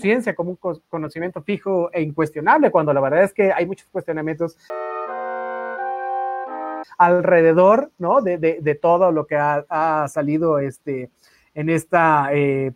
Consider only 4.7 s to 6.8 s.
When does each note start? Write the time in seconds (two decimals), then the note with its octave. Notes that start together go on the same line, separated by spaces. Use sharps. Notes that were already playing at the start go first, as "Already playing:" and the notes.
Already playing: F#4 A4 D#5
5.06 A#3 F#4 C5 F#5
5.75 F#4 C5 G5
6.45 C4 D#4 A4 D#5 G5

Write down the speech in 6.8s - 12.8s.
alrededor, ¿no? De, de, todo lo que ha, salido este, en esta eh,